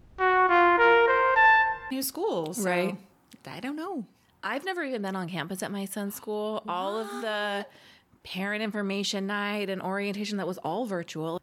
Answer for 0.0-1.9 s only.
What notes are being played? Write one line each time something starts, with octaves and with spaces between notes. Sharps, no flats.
F#4
F4
A#4
C5
A5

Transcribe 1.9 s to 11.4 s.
new school. So Right. I don't know. I've never even been on campus at my son's school. All of the parent information night and orientation that was all virtual.